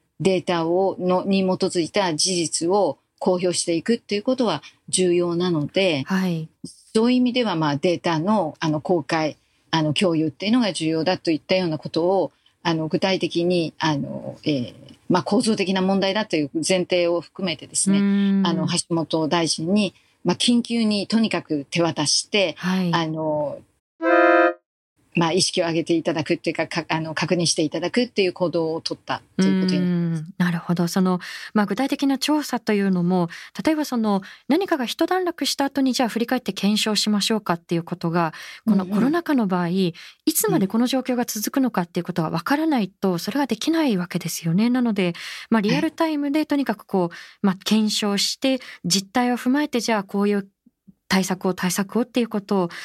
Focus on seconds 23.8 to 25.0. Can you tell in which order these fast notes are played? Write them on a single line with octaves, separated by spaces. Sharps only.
E4 C5 F4 D#5